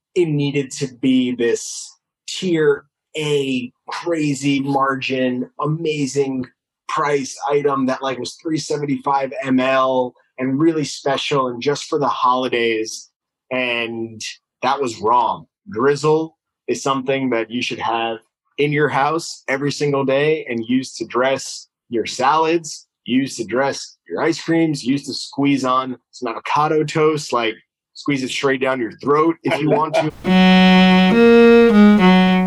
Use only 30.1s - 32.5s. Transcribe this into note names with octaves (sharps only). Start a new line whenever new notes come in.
F#3
A#3
G#3
F#3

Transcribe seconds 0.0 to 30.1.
it needed to be this tier A crazy margin, amazing price item that like was 375 ml and really special and just for the holidays. And that was wrong. Drizzle is something that you should have in your house every single day and use to dress your salads, use to dress your ice creams, use to squeeze on some avocado toast, like squeeze it straight down your throat if you want to.